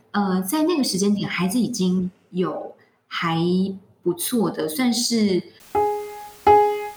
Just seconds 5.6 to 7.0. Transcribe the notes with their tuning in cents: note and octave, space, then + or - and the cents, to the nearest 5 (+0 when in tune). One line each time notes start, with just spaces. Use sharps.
G#4 +0
G#4 +0